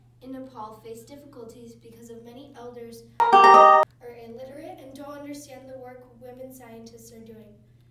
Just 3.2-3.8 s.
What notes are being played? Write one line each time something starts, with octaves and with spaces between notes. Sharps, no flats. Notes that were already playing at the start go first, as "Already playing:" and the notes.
Already playing: A#4
G4
A#5
D#5